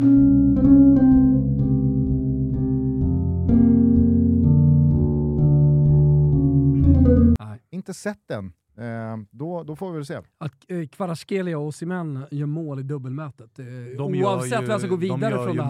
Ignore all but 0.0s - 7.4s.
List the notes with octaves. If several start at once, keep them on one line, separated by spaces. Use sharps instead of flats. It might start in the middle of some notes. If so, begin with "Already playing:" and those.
Already playing: B2 C#4
C2
C4
C3 C#4
C4
C#2
C3
C#2
C3
F2
C3 A#3
F2
D3
D2
D3
D2
C#3
E2 C#4
C4
B3
A#3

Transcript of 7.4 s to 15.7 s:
Nej. Inte sett den. Eh, då, då får vi väl se. Att eh, Kvaratskhelia och Osimhen gör mål i dubbelmötet. Eh, de oavsett vem som går vidare från det här.